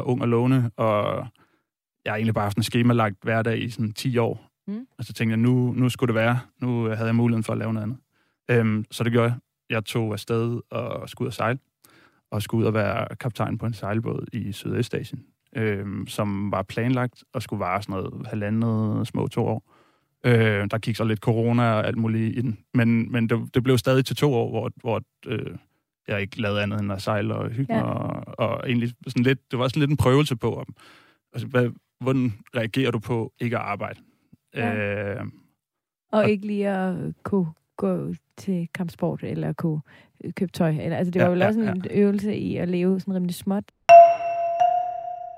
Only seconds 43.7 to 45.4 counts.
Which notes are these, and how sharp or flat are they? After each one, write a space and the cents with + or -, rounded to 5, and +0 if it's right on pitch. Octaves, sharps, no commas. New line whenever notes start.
F5 -40
F5 +40